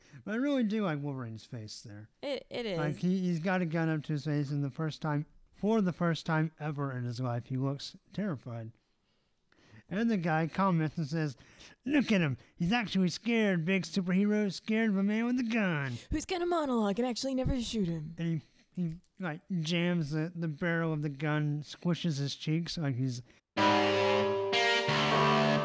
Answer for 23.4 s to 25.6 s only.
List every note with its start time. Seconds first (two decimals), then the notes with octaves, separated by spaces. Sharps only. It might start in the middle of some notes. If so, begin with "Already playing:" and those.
23.57 G#2 G3
24.53 A#3
24.88 D2
25.11 G2 A3